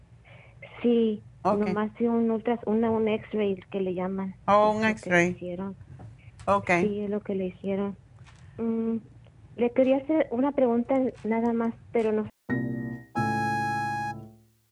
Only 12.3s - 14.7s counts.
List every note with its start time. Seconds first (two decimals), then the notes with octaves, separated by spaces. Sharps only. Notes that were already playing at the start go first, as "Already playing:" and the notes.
12.49 C2 A#2 A#6
13.15 C#2 A2 G#5 E6